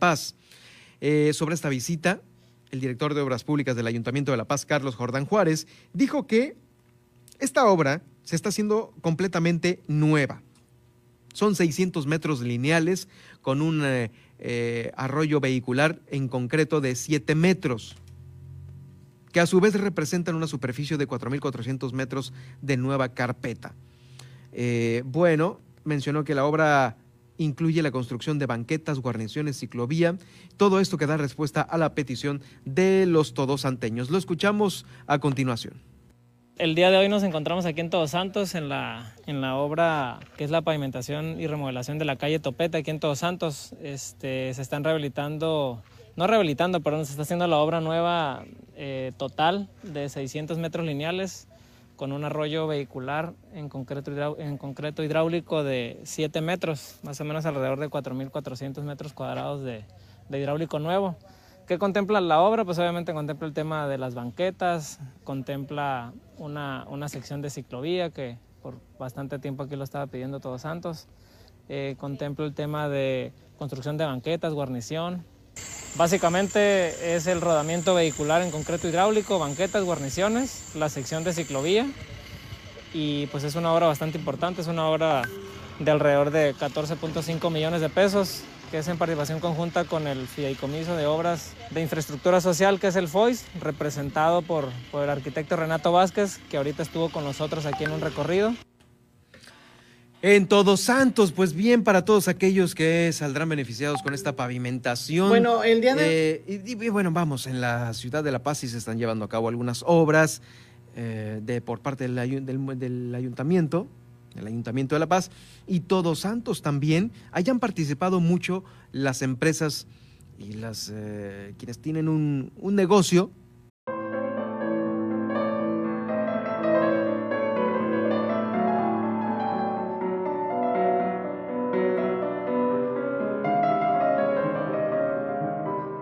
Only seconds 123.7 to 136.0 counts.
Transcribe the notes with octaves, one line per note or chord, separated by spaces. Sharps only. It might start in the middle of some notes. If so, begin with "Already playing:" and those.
A2 C5
C4 C#5
A3 D5
E3 C#5
A2
C4
C#5
A3 D5
E3
A2
C4 D#5
E5
A3
E5
E3
D#5
C5
A2 C#5
D4
A3 C#5
F#3 B4
B4
C5
A2
C#5
D4
D5
A3 E5
F#3 F5
G#5
A2 G5
D4 A5
G#5
A3
G5
F#3
G5
F#3 A5
F#3 A#5
D4 A5
B3 F5
E5
F#3 F5
F#3
D4
B3
F#3
F#3 E5
D4
B3
C3
C#4
G#3
D#3 F5
E5
C3
F5
C#4
D#5
G#3 C#5
C5
D#3
D5
C3
D#5
C#4 D#5
G#3
F5
D#3
C3 B5